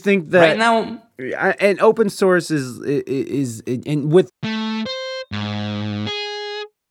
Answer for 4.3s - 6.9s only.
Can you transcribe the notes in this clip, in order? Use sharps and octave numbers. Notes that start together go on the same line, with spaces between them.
A3
C5
G#2
G#4